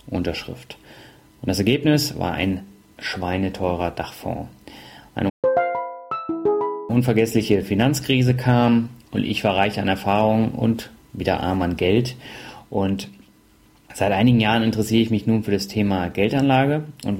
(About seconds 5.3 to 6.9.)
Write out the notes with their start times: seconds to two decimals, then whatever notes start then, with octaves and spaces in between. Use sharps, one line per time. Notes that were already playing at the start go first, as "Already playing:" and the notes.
5.44 C5
5.57 F5
5.75 B5
6.11 E6
6.29 E4
6.45 G#4
6.61 B5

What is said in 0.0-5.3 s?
Unterschrift. Und das Ergebnis war ein schweineteurer Dachfonds. Eine